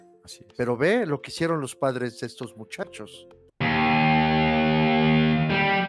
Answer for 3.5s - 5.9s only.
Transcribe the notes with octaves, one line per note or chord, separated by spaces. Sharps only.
D#2
G3